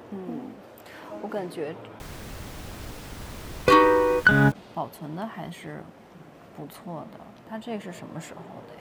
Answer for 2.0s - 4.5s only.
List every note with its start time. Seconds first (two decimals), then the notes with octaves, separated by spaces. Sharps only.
3.68 D#4 F#4 G4 B4
4.27 C#3 G#3 F#6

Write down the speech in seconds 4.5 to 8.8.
保存的还是不错的。它这是什么时候的呀？